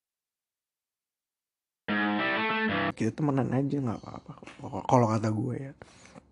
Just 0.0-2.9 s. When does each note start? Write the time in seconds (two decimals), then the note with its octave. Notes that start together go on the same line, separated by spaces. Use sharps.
1.90 G#2
2.19 G3 E4
2.37 A3
2.51 A3
2.69 G2 E3